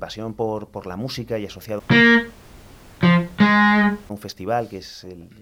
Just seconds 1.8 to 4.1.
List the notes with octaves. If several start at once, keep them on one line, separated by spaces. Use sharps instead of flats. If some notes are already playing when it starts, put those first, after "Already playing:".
A#3
F3
G#3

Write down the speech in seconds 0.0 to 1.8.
pasión por, por, la música y asociado